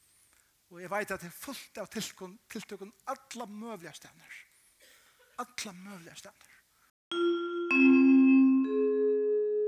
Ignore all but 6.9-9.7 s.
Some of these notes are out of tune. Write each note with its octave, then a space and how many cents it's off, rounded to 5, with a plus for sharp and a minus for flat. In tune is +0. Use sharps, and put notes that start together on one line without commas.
F4 -25
C4 +25
G#4 +25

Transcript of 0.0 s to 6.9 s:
Og jeg vet at det er fullt av tiltøkken, tiltøkken alle møvelige stener. Alle møvelige stener.